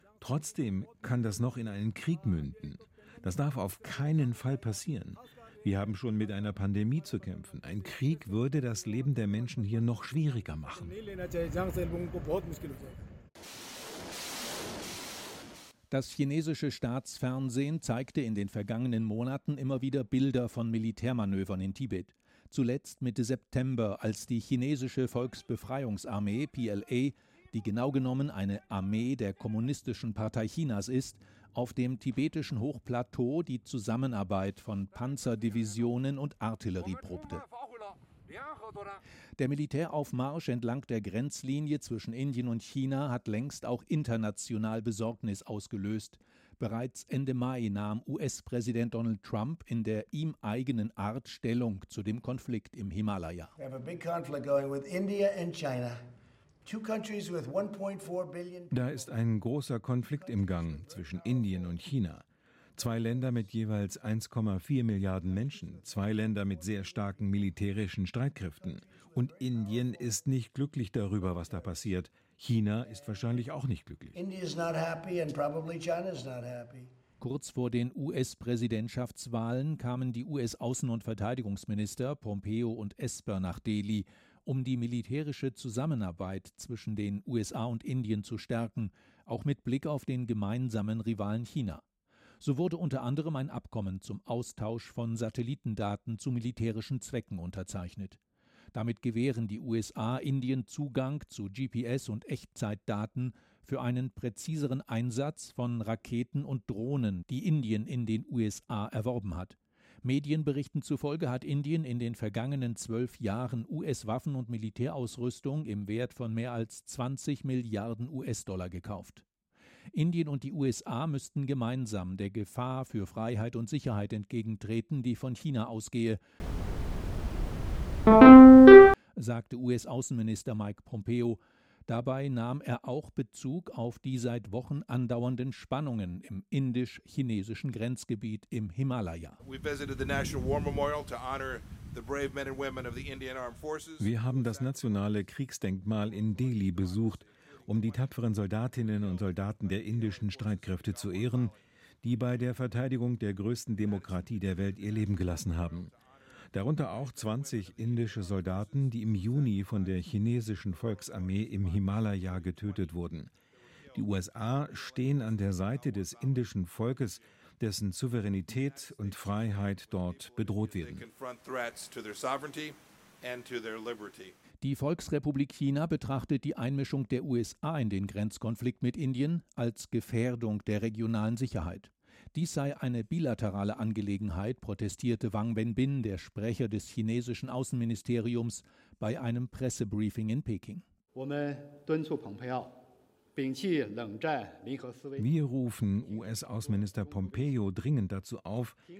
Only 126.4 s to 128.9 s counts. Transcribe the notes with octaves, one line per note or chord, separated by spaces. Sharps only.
A3
C4
G4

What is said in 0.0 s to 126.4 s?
trotzdem kann das noch in einen Krieg münden. Das darf auf keinen Fall passieren. Wir haben schon mit einer Pandemie zu kämpfen. Ein Krieg würde das Leben der Menschen hier noch schwieriger machen. Das chinesische Staatsfernsehen zeigte in den vergangenen Monaten immer wieder Bilder von Militärmanövern in Tibet. Zuletzt Mitte September, als die chinesische Volksbefreiungsarmee PLA, die genau genommen eine Armee der Kommunistischen Partei Chinas ist, auf dem tibetischen Hochplateau die Zusammenarbeit von Panzerdivisionen und Artillerie probte. Der Militäraufmarsch entlang der Grenzlinie zwischen Indien und China hat längst auch international Besorgnis ausgelöst. Bereits Ende Mai nahm US-Präsident Donald Trump in der ihm eigenen Art Stellung zu dem Konflikt im Himalaya. Da ist ein großer Konflikt im Gang zwischen Indien und China. Zwei Länder mit jeweils 1,4 Milliarden Menschen, zwei Länder mit sehr starken militärischen Streitkräften. Und Indien ist nicht glücklich darüber, was da passiert. China ist wahrscheinlich auch nicht glücklich. Kurz vor den US-Präsidentschaftswahlen kamen die US-Außen- und Verteidigungsminister Pompeo und Esper nach Delhi um die militärische Zusammenarbeit zwischen den USA und Indien zu stärken, auch mit Blick auf den gemeinsamen Rivalen China. So wurde unter anderem ein Abkommen zum Austausch von Satellitendaten zu militärischen Zwecken unterzeichnet. Damit gewähren die USA Indien Zugang zu GPS und Echtzeitdaten für einen präziseren Einsatz von Raketen und Drohnen, die Indien in den USA erworben hat. Medienberichten zufolge hat Indien in den vergangenen zwölf Jahren US-Waffen und Militärausrüstung im Wert von mehr als 20 Milliarden US-Dollar gekauft. Indien und die USA müssten gemeinsam der Gefahr für Freiheit und Sicherheit entgegentreten, die von China ausgehe,